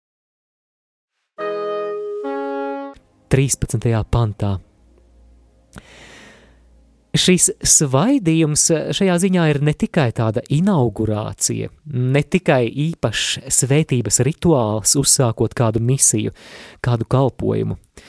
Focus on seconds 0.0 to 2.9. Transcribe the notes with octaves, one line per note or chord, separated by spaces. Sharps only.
E3 G#3 G#4 D#5
C#4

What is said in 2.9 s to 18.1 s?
13. pantā. Šis svaidījums šajā ziņā ir ne tikai tāda inaugurācija, ne tikai īpašs svētības rituāls, uzsākot kādu misiju, kādu kalpojumu,